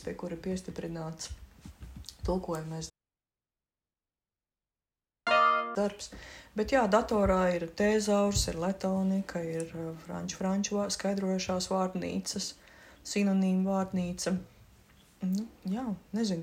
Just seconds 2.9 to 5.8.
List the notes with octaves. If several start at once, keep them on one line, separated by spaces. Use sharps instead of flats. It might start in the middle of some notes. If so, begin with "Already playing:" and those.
A#3 F4 D#5 F5